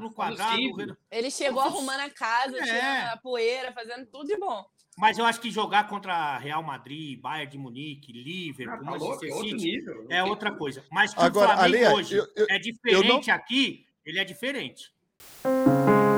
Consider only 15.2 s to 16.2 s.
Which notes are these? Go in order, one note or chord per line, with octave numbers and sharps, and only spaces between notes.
C4
C#3
G#3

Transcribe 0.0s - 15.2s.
no quadrado. possível. o redo- Ele chegou Nossa. arrumando a casa, É. tirando a poeira, fazendo tudo de bom. Mas eu acho que jogar contra Real Madrid, Bayern de Munique, Liverpool, Ah, tá louco, Manchester é outro City, é outra coisa. Mas que Agora, o Flamengo hoje eu- eu- é diferente aqui, ele é diferente.